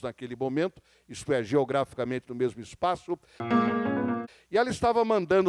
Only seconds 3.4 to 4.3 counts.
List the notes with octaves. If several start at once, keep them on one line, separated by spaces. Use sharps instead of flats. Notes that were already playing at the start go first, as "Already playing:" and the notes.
Already playing: A#2
G#3 A#3
G#3 A#3
A#2 C#4
B3
A#2
A#3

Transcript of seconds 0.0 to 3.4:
naquele momento, isto é, geograficamente no mesmo espaço,